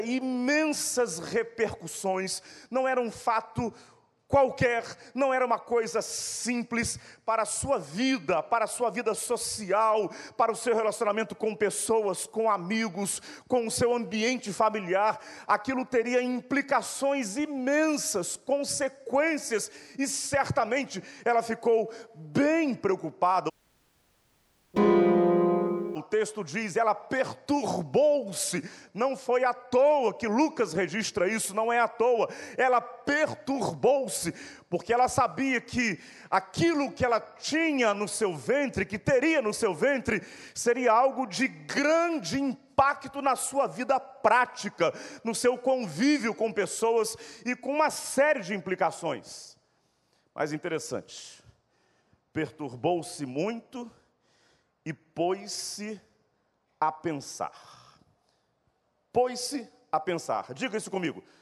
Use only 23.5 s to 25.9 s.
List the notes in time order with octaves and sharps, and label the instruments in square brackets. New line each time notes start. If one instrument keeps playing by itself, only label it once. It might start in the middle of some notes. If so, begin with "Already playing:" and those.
[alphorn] F3 [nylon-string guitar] G3 G#3 B3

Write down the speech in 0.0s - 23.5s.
imensas repercussões. Não era um fato qualquer, não era uma coisa simples para a sua vida, para a sua vida social, para o seu relacionamento com pessoas, com amigos, com o seu ambiente familiar. Aquilo teria implicações imensas, consequências, e certamente ela ficou bem preocupada.